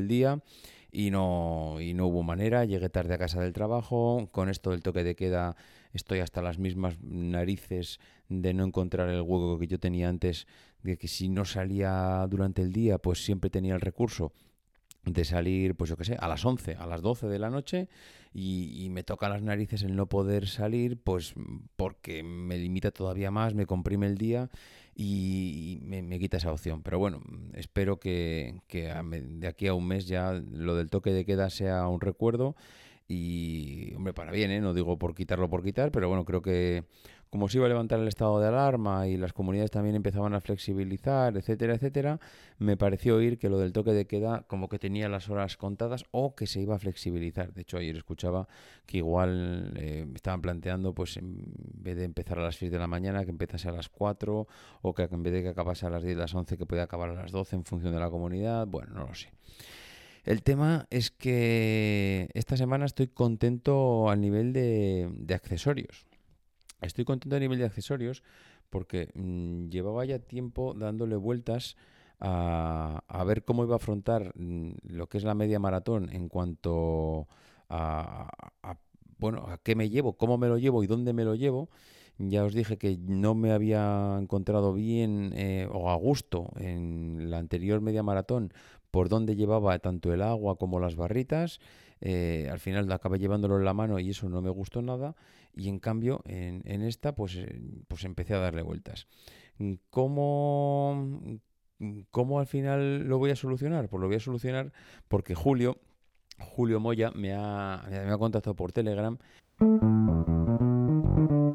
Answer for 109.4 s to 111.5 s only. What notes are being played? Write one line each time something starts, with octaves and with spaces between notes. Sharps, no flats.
A3
A2
E2
E2
A#2
B2
D#3
F#1
D#3
D3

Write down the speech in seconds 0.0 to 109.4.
el día y no, y no hubo manera. Llegué tarde a casa del trabajo. Con esto del toque de queda estoy hasta las mismas narices de no encontrar el hueco que yo tenía antes, de que si no salía durante el día, pues siempre tenía el recurso de salir, pues yo qué sé, a las 11, a las 12 de la noche y, me toca las narices el no poder salir, pues porque me limita todavía más, me comprime el día y, me, quita esa opción. Pero bueno, espero que, que de aquí a un mes ya lo del toque de queda sea un recuerdo y, hombre, para bien, ¿eh? no digo por quitarlo por quitar, pero bueno, creo que como se iba a levantar el estado de alarma y las comunidades también empezaban a flexibilizar, etcétera, etcétera, me pareció oír que lo del toque de queda como que tenía las horas contadas o que se iba a flexibilizar. De hecho, ayer escuchaba que igual eh, estaban planteando, pues en vez de empezar a las 6 de la mañana, que empezase a las 4 o que en vez de que acabase a las 10, las 11, que puede acabar a las 12 en función de la comunidad. Bueno, no lo sé. El tema es que esta semana estoy contento a nivel de, accesorios. Estoy contento a nivel de accesorios porque mm, llevaba ya tiempo dándole vueltas a, ver cómo iba a afrontar mm, lo que es la media maratón en cuanto a, bueno, a qué me llevo, cómo me lo llevo y dónde me lo llevo. Ya os dije que no me había encontrado bien eh, o a gusto en la anterior media maratón por dónde llevaba tanto el agua como las barritas. Eh, al final acabé llevándolo en la mano y eso no me gustó nada. Y en cambio, en, esta, pues, eh, pues empecé a darle vueltas. ¿Cómo, ¿Cómo al final lo voy a solucionar? Pues lo voy a solucionar porque Julio, Julio Moya me ha, me ha contactado por Telegram